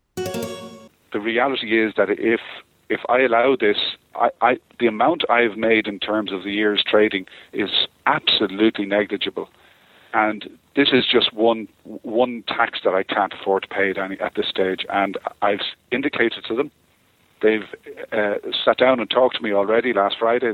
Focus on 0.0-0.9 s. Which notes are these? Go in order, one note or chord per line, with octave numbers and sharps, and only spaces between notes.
F#4
C#5
A#3
C#5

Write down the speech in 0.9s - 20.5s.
the reality is that if if I allow this, I, I, the amount I've made in terms of the year's trading is absolutely negligible, and this is just one one tax that I can't afford to pay at, any, at this stage. And I've indicated to them. They've uh, sat down and talked to me already last Friday.